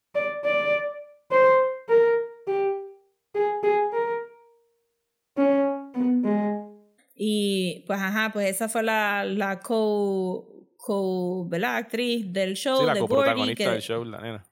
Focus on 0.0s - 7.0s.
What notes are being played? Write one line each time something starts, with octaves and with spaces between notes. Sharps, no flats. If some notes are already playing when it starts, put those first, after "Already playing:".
D5
D5
C5
A#4
G4
G#4
G#4
A#4
C#4
B3
G#3